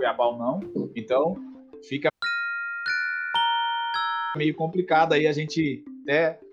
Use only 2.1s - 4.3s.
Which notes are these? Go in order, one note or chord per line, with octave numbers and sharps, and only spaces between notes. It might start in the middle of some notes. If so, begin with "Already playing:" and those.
F6 A#6 D#7
F#6 A6 D7
A#5 G7
E6 G#6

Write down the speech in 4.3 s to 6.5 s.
meio complicado aí a gente até